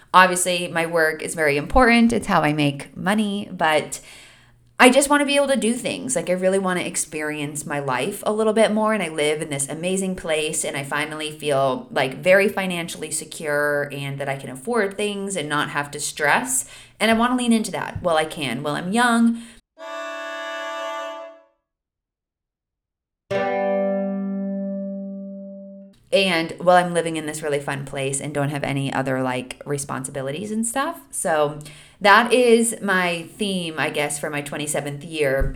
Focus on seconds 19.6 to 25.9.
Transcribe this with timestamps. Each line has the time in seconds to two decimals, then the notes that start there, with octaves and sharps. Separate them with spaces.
19.79 D4 E4 C#5
23.31 G3 B3